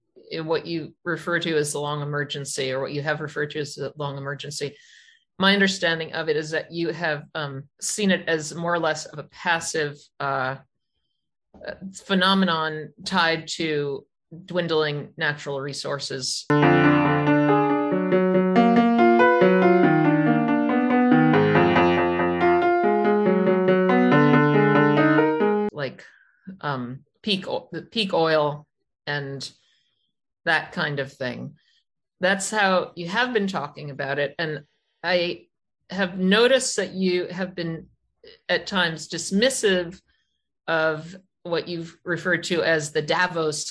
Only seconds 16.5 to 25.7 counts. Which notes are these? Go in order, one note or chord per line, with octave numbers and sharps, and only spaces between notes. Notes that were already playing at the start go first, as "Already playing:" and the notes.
Already playing: D3
F2
D4
D3
D4
G#4
D4
F#3
F#3
F#3
A#3
A#3
F4
B4
F#3
F4
D#3
D4
A#3
D4
B3
B3
D#3
G#2
F2
F2
F2
F2
F4
F4
G#3
G#3
F#3
F#3
F#3
B3
D3
D3
G#3
D3
D#4
A#4
G#3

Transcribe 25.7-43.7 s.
like um, peak peak oil and that kind of thing that's how you have been talking about it. And I have noticed that you have been at times dismissive of what you've referred to as the Davos